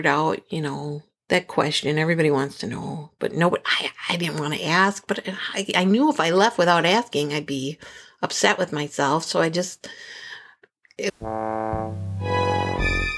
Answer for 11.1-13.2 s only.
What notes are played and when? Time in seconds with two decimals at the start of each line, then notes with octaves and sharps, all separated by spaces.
11.22 F#2 A2
11.72 G2 E3
12.20 F#1 B4 G#5 B5
12.79 E1 D4 D#6 A6 D7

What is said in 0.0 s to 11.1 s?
out, you know, that question. Everybody wants to know, but no, I, I didn't want to ask, but I, I knew if I left without asking, I'd be upset with myself. So I just, it